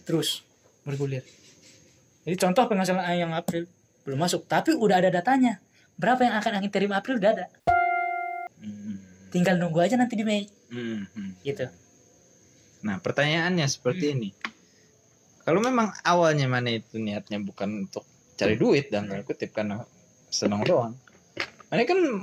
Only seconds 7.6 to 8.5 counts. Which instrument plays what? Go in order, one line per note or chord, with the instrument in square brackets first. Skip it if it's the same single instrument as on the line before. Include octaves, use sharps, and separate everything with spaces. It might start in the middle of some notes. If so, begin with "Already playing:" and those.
[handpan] F5 F#5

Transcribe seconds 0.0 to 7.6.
Terus bergulir. Jadi contoh penghasilan yang April belum masuk, tapi udah ada datanya. Berapa yang akan Aing terima April udah ada.